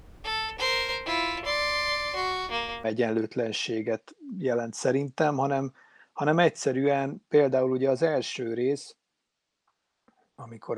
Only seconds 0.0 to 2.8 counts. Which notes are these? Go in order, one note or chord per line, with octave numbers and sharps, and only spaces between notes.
A4
A#4 C5
E4 F4
D5 C6
F#4
A#3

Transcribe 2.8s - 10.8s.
egyenlőtlenséget jelent szerintem, hanem, hanem egyszerűen például ugye az első rész, amikor